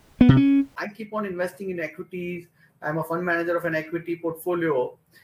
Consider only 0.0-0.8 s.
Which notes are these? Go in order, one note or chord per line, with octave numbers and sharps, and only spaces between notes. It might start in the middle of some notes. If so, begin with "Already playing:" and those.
B3
C3
C#4